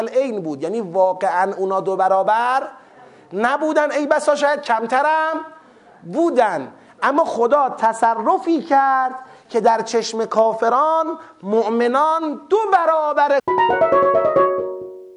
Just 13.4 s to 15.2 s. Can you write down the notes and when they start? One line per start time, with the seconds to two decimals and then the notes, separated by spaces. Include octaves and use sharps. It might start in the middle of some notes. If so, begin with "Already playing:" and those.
13.48 F#4 B5
13.58 A#5
13.69 A#4 F#5
13.73 C#5
13.81 E5
13.92 F#4 C#5
14.02 C#5
14.14 A#4 E5
14.18 C#5
14.25 D#5
14.36 F#4 C#5
14.58 A#4 C#5
14.81 F#4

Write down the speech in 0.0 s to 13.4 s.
العین بود. یعنی واقعا اونا دو برابر نبودن. ای بسا شاید کمترم بودن. اما خدا تصرفی کرد که در چشم کافران مؤمنان دو برابر